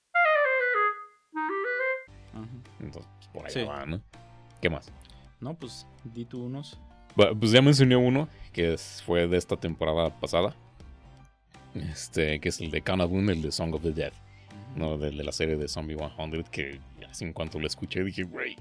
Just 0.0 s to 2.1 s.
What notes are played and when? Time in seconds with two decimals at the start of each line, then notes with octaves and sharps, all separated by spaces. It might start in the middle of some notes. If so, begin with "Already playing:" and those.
0.15 F5
0.25 D#5
0.36 D5
0.45 C5
0.60 B4
0.75 G#4
1.35 D#4
1.49 G4
1.65 B4
1.80 C5